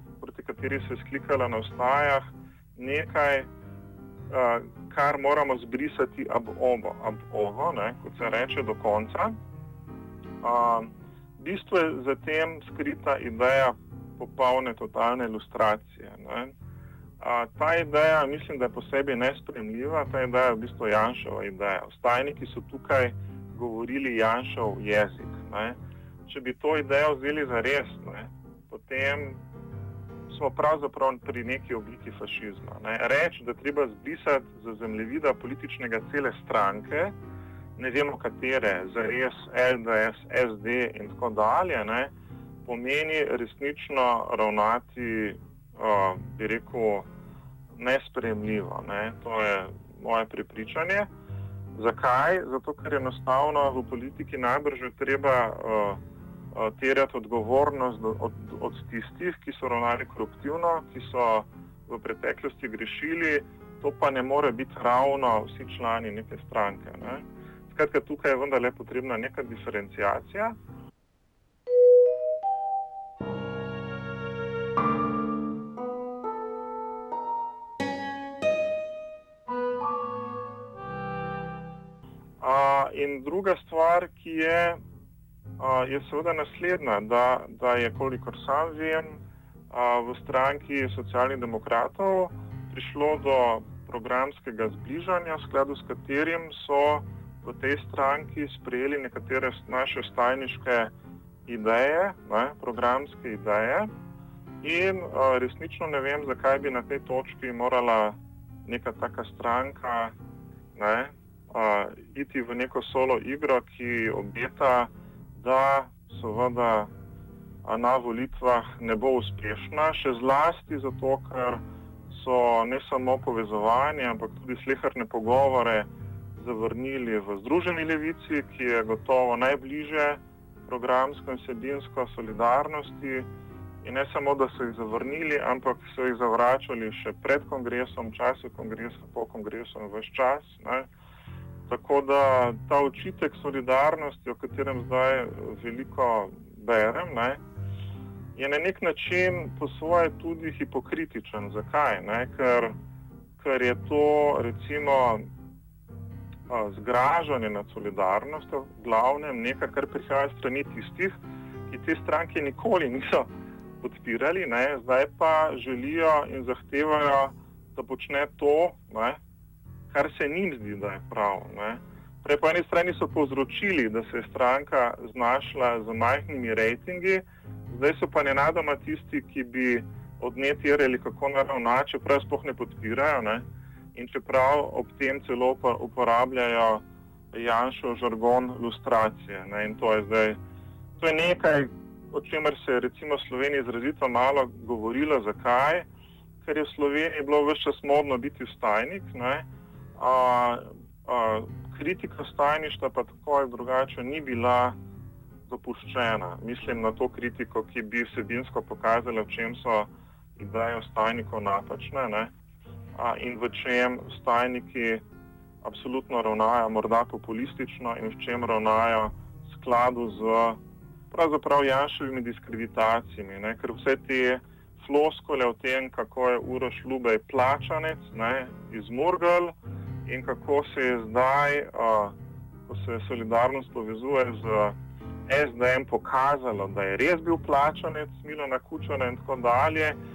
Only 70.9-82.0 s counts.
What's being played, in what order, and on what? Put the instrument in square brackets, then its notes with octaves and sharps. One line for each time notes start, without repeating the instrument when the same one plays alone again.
[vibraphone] B4
D#5
G5
[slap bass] C2 G#2 [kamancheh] A#4 C#5
[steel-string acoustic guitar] D2 [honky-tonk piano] D6
[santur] B3
A4
A#5
[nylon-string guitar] C#4
D#5
[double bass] B3 [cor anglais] B4 [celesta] B5
[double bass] A2 B3 [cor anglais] C#5 [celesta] A5 D6
[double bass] C2 E3 [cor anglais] G4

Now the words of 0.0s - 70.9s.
proti kateri se je sklikala na ostajah, nekaj, uh, kar moramo zbrisati ab ovo, ab ovo ne, kot se reče, do konca. Uh, bistvo je za tem skrita ideja popolne, totalne ilustracije. Ne. A, ta ideja, mislim, da je posebej nespremljiva, ta ideja je v bistvu Janšova ideja. Ostajniki so tukaj govorili Janšov jezik. Ne. Če bi to idejo vzeli za res, ne, potem smo pravzaprav pri neki obliki fašizma. Reči, da treba zbrisati za zemljevida političnega cele stranke, ne vemo katere, za res LDS, SD in tako dalje, ne, pomeni resnično ravnati, uh, bi rekel, nespremljivo. Ne. To je moje prepričanje. Zakaj? Zato, ker je enostavno v politiki najbrž treba uh, terjati odgovornost od, od tistih, ki so ravnali koruptivno, ki so v preteklosti grešili, to pa ne more biti ravno vsi člani neke stranke. Ne. Skratka, tukaj je vendarle potrebna neka diferencijacija.